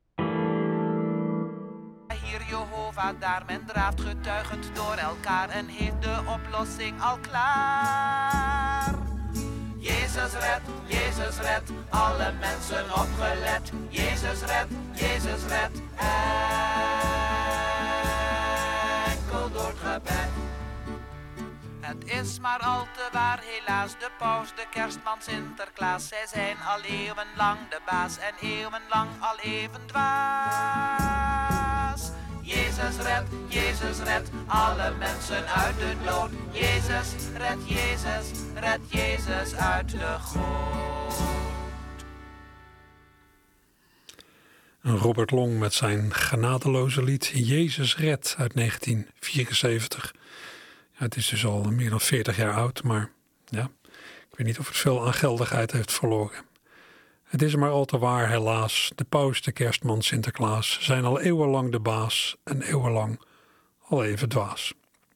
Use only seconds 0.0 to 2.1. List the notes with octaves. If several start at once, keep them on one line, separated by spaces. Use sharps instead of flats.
E3 G3 A3 A#3 D4